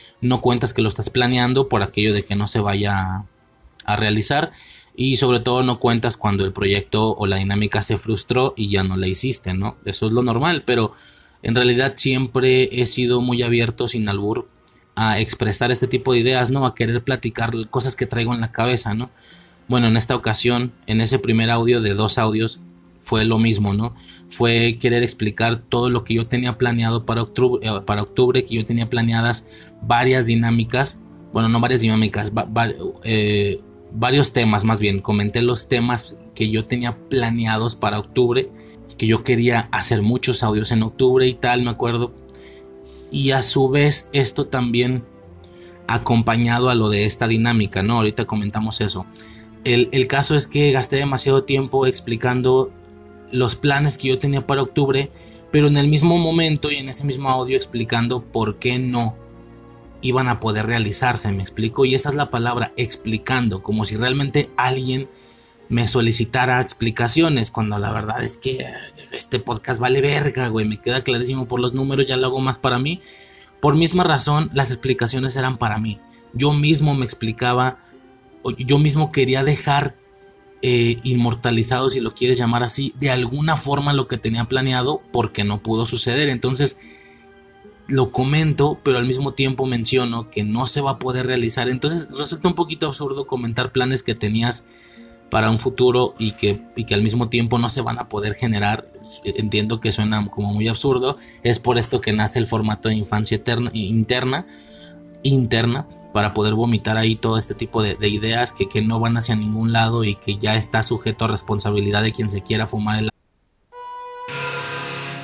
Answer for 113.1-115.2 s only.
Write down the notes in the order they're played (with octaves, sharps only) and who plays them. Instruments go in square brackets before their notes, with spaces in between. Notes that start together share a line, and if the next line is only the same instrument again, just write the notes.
[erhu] B4
[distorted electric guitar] C#3 F3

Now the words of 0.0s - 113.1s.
No cuentas que lo estás planeando por aquello de que no se vaya a, realizar y sobre todo no cuentas cuando el proyecto o la dinámica se frustró y ya no la hiciste, ¿no? Eso es lo normal, pero en realidad siempre he sido muy abierto sin albur a expresar este tipo de ideas, ¿no? A querer platicar cosas que traigo en la cabeza, ¿no? Bueno, en esta ocasión, en ese primer audio de dos audios, fue lo mismo, ¿no? Fue querer explicar todo lo que yo tenía planeado para octubre, eh, octubre que yo tenía planeadas varias dinámicas, bueno, no varias dinámicas, eh, varios temas más bien, comenté los temas que yo tenía planeados para octubre, que yo quería hacer muchos audios en octubre y tal, me acuerdo. Y a su vez esto también acompañado a lo de esta dinámica, ¿no? Ahorita comentamos eso. El, el caso es que gasté demasiado tiempo explicando los planes que yo tenía para octubre, pero en el mismo momento y en ese mismo audio explicando por qué no iban a poder realizarse, me explico, y esa es la palabra, explicando, como si realmente alguien me solicitara explicaciones, cuando la verdad es que este podcast vale verga, güey, me queda clarísimo por los números, ya lo hago más para mí. Por misma razón, las explicaciones eran para mí. Yo mismo me explicaba, yo mismo quería dejar eh, inmortalizado, si lo quieres llamar así, de alguna forma lo que tenía planeado porque no pudo suceder. Entonces lo comento, pero al mismo tiempo menciono que no se va a poder realizar. Entonces resulta un poquito absurdo comentar planes que tenías para un futuro y que, y que al mismo tiempo no se van a poder generar. Entiendo que suena como muy absurdo. Es por esto que nace el formato de infancia eterna, interna, interna, para poder vomitar ahí todo este tipo de, ideas que, que, no van hacia ningún lado y que ya está sujeto a responsabilidad de quien se quiera fumar el